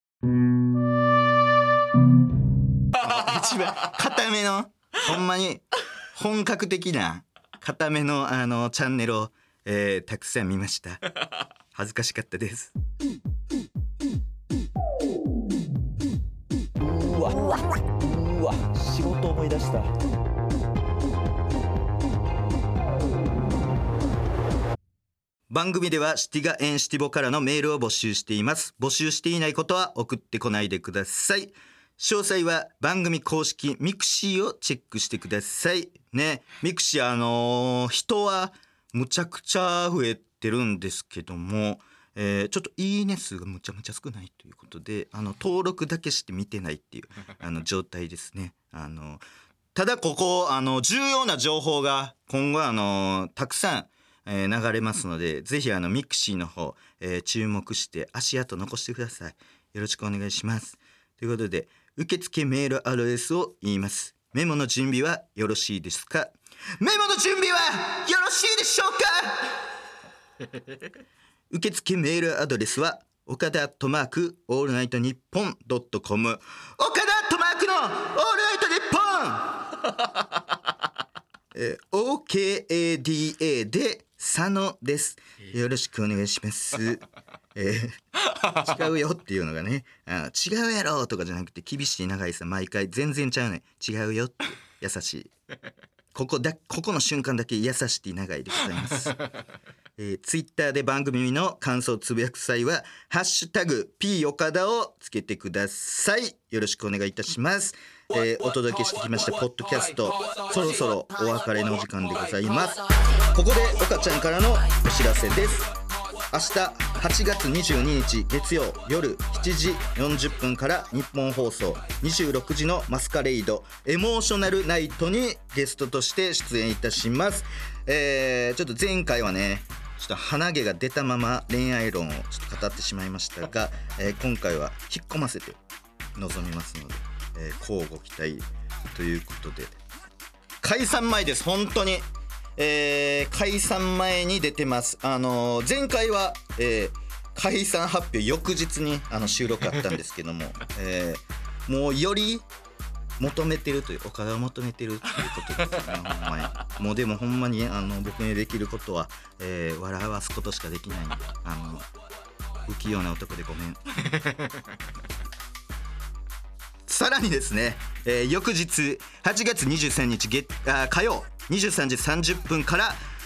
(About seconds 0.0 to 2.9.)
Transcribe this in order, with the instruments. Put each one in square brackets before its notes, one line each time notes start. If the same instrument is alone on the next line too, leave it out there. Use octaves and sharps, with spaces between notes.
[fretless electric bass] B2
[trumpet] D5
[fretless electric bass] C3 E3 B3
D1 G1 C2